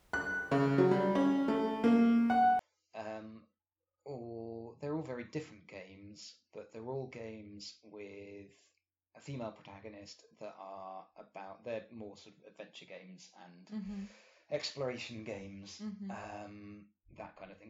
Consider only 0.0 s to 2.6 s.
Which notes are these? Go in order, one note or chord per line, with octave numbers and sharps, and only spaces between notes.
F#6
C#3
F#3
G3
C#4
A3
A#3
F#5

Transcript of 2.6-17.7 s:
um all they're all very different games, but they're all games with a female protagonist that are about they're more sort of adventure games and Mhm. exploration games Mhm. um, that kind of thing.